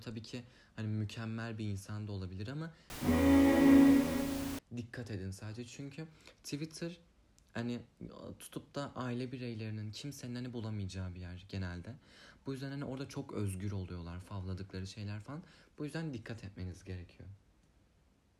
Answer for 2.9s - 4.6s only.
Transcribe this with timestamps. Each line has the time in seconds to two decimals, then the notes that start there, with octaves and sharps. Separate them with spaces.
3.04 E2 C#4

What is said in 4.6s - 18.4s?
dikkat edin sadece. Çünkü Twitter hani tutup da aile bireylerinin kimsenin hani bulamayacağı bir yer genelde. Bu yüzden hani orada çok özgür oluyorlar favladıkları şeyler falan. Bu yüzden dikkat etmeniz gerekiyor.